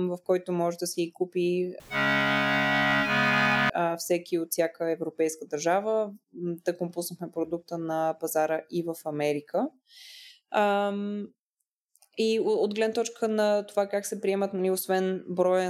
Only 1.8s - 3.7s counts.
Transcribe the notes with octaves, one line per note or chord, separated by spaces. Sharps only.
C#3 G#3 C#4 F#5
C#3 G#3 B3 G#5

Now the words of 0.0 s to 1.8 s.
в който може да си купи